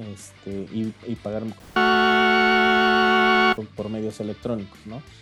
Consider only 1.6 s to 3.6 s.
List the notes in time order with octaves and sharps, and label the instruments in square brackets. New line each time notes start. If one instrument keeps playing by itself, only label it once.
[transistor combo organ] A3 F#4 F#5 C#6 F6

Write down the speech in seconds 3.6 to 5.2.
por medios electrónicos, ¿no?